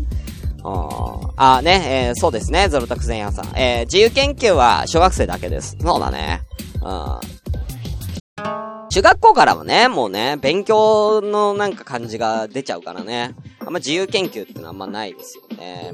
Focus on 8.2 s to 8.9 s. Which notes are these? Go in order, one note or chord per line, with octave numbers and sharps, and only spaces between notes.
G#3
A3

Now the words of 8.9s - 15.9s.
中学校からはね、もうね、勉強のなんか感じが出ちゃうからね。あんま自由研究ってのはあんまないですよね。